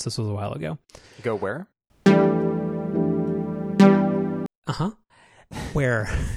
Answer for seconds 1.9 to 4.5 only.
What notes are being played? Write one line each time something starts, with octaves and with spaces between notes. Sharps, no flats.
F2 E3 G3 A3 D4 G4
F2 E3 A3 D4 G4
G2 E3 G3 B3